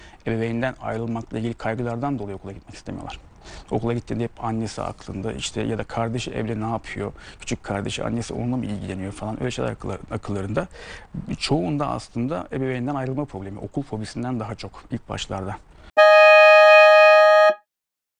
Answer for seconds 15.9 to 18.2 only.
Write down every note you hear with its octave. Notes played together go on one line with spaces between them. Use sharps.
D#5 G#5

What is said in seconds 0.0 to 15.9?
ebeveynden ayrılmakla ilgili kaygılardan dolayı okula gitmek istemiyorlar. Okula gittiğinde hep annesi aklında işte ya da kardeşi evde ne yapıyor? Küçük kardeşi annesi onunla mı ilgileniyor falan öyle şeyler akıllar- akıllarında. Çoğunda aslında ebeveynden ayrılma problemi okul fobisinden daha çok ilk başlarda.